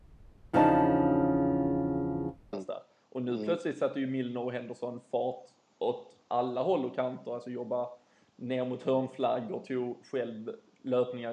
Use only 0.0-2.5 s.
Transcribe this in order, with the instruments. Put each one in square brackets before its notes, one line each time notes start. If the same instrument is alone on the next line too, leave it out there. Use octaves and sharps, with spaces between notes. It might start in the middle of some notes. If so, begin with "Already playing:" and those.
[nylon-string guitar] E2 C#3 F3 D4 D#4 A5